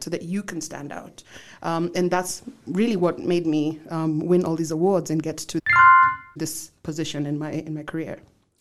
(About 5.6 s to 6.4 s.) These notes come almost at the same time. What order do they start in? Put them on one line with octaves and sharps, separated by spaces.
A6 C7 F6 C6 F#6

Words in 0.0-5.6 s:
so that you can stand out. Um, and that's really what made me um, win all these awards and get to